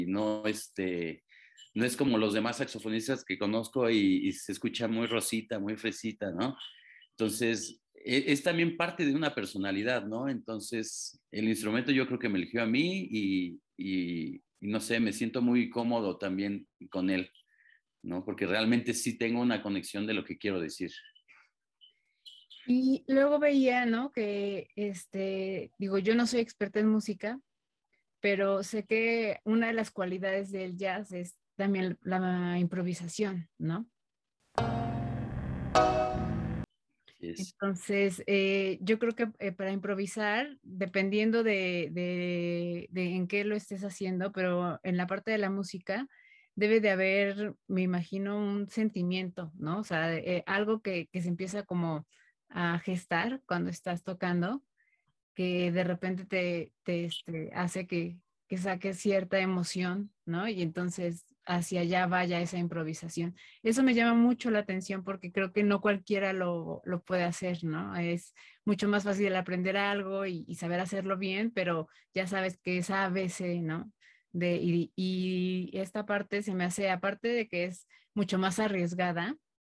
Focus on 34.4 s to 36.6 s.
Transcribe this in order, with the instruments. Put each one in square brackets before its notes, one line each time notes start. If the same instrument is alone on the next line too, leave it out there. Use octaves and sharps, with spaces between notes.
[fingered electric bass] C2 A2 C3 [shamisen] A#3
[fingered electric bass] E1 C2
[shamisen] D#4 F#4 B4
[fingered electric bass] B1 E2 A2